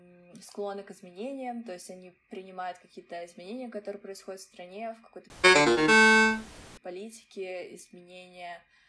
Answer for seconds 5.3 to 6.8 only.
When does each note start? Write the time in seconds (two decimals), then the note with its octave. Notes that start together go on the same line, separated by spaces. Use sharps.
5.44 F#3
5.55 D3
5.66 A#2
5.77 D#3
5.88 A3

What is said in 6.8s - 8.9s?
политике, изменения